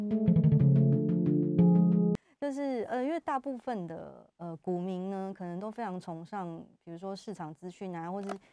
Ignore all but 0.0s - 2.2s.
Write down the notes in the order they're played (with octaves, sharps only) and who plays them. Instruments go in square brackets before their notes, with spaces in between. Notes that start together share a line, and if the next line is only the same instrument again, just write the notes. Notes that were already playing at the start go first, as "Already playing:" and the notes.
Already playing: [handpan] G#3
A3
[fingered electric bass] F3 [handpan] A3
[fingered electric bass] E3
[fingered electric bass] D#3 [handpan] A3
[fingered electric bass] D3
[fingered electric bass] C#3 [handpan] F3
[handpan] A3
D3
F3
D3
D3
[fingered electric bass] F3 [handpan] G#4
[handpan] G#3
G#3